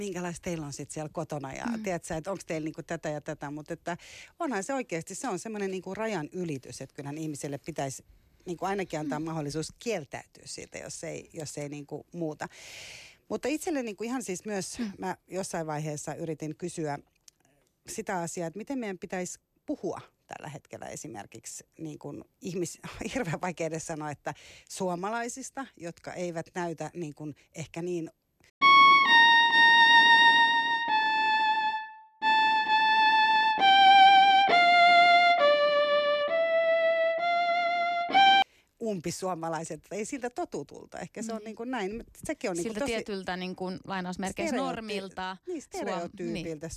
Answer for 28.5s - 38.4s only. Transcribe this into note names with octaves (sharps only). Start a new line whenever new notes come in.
C#6
A#5
A#5
A5
A5
A5
G5
F5
D5
E5
F5
G5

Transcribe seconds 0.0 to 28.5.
minkälaista teillä on sitten siellä kotona ja mm. tiedätkö, että onko teillä niinku tätä ja tätä, mutta että onhan se oikeasti, se on semmoinen niinku rajan ylitys, että kyllähän ihmiselle pitäisi niin kuin ainakin antaa mm. mahdollisuus kieltäytyä siitä, jos ei, jos ei niin kuin muuta. Mutta itselle niin kuin ihan siis myös, mm. mä jossain vaiheessa yritin kysyä sitä asiaa, että miten meidän pitäisi puhua tällä hetkellä esimerkiksi niin kuin ihmis, hirveän vaikea edes sanoa, että suomalaisista, jotka eivät näytä niin kuin ehkä niin